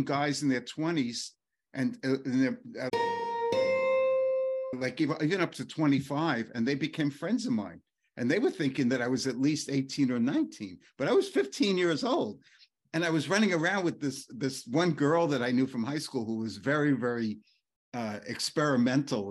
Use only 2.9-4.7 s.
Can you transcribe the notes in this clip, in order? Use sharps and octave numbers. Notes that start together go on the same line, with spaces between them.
A#4
C5